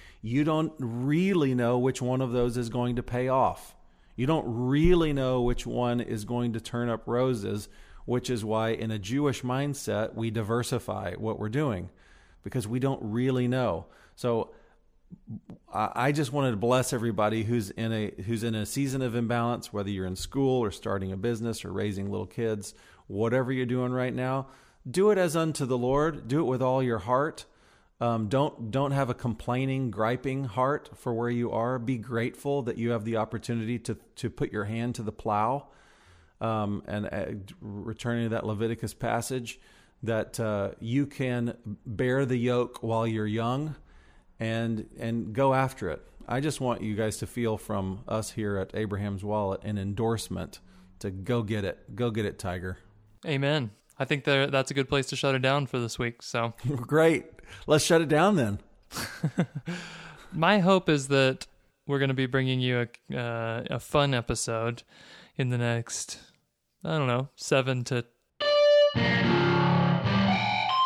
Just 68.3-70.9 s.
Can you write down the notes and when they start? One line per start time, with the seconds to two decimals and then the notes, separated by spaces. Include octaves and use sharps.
68.42 D5
68.96 B1 A#3
69.24 C#3 F3
70.04 A#2 G3
70.28 F#5 G5
70.71 C6